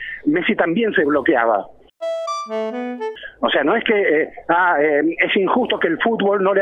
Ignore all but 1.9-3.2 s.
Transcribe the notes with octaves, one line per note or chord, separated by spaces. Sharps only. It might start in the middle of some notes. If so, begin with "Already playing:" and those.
E5
D6
A3
B3
A4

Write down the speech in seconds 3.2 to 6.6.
O sea, no es que eh, ah, eh, es injusto que el fútbol no le